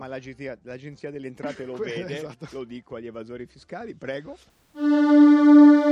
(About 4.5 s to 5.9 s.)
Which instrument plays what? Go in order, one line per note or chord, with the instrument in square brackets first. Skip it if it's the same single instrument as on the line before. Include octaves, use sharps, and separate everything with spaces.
[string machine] D4